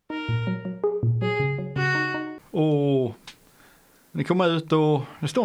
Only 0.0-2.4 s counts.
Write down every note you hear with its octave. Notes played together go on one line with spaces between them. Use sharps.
D#4 A#4
A#2
F#3
F#3
G#4
A#2
F#3 G#4
C#3
F#3
C#3 F#4
D#4
D#4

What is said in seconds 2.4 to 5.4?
och ni kommer ut och det står